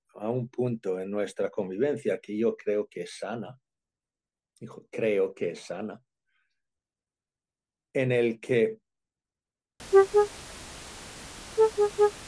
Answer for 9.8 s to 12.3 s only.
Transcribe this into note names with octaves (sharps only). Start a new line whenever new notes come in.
G4
G#4
A4
G#4
G#4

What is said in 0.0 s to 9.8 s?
a un punto en nuestra convivencia que yo creo que es sana. Dijo, creo que es sana, en el que